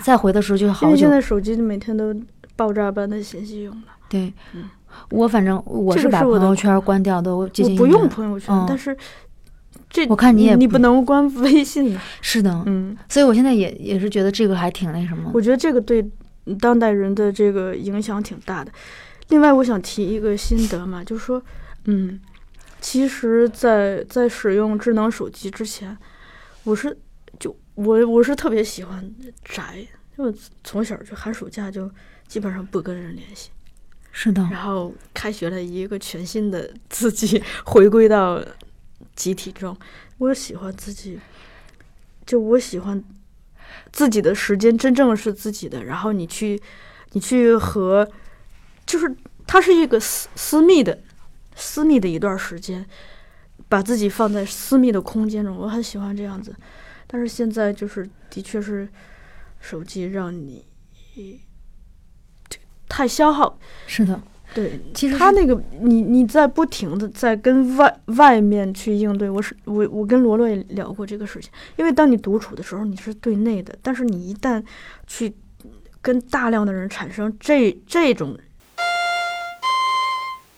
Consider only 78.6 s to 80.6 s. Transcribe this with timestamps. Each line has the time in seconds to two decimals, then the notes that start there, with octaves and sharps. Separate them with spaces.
78.79 F5
79.63 C6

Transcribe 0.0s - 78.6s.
再回的时候就因好久。为现。在手机每天都爆炸般的信息用了，对。嗯，我反正我这是把朋友圈关掉都接近我不用朋友圈，嗯但是这我看你也你不能关 微信呐。是的，嗯，所以我现在也也是觉得这个还挺那什么。我觉得这个对当代人的这个影响挺大的。另外，我想提一个心得嘛，就是说，嗯，其实在，在使用智能手机之前，我是就我我是特别喜欢宅，就从小就寒暑假就基本上不跟人联系，是的，然后开学了一个全新的自己 回归到集体中。我喜欢自己，就我喜欢自己的时间真正是自己的，然后你去你去和就是它是一个私私密的私密的一段时间，把自己放在私密的空间中，我很喜欢这样子。但是现在就是的确是手机让你太消耗，是的，对，其实他那个你你在不停的在跟外外面去应对，我是我我跟罗罗也聊过这个事情，因为当你独处的时候你是对内的，但是你一旦去跟大量的人产生这这种